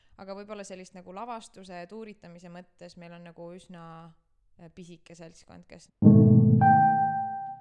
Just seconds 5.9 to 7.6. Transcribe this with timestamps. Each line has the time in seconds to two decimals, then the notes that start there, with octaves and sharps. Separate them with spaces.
6.02 G#2 B2 D#3 A3
6.61 G5